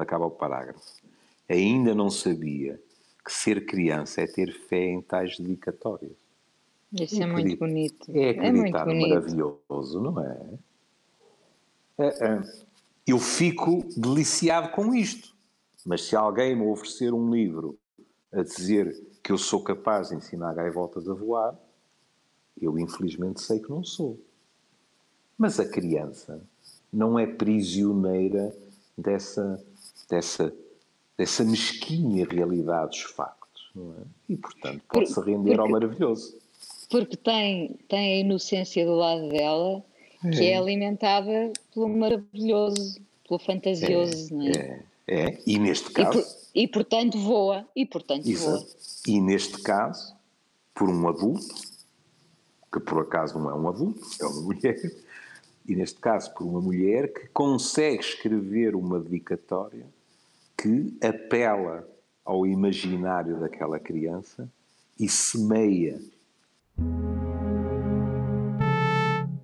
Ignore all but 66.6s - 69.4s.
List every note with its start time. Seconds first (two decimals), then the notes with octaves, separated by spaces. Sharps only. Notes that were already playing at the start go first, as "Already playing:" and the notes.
66.78 E2 C3 G#3 B3
68.60 C#3 F3 A4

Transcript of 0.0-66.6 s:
acaba o parágrafo? Ainda não sabia que ser criança é ter fé em tais dedicatórias. Isso é muito bonito. É acreditar é muito maravilhoso, não é? é, é. Eu fico deliciado com isto. Mas se alguém me oferecer um livro a dizer que eu sou capaz de ensinar gaivotas a voar, eu infelizmente sei que não sou. Mas a criança não é prisioneira dessa, dessa, dessa mesquinha realidade dos factos, não é? E, portanto, pode-se render porque, ao maravilhoso. Porque tem, tem a inocência do lado dela que é, é alimentada pelo maravilhoso, pelo fantasioso, é, não é? É, é. E neste caso... E, por, e portanto voa, e portanto Exato. voa. E neste caso, por um adulto, que por acaso não é um adulto, é uma mulher, e neste caso por uma mulher que consegue escrever uma dedicatória que apela ao imaginário daquela criança e semeia